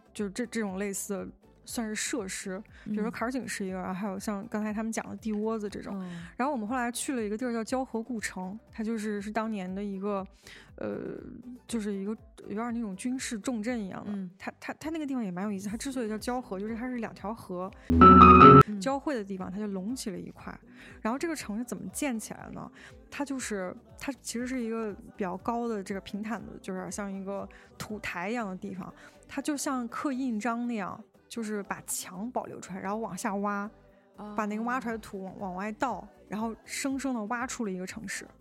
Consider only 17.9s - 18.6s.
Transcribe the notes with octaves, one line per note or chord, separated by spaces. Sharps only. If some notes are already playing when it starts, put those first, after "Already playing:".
Already playing: E2
F#3 E6
D#6
C#3 E6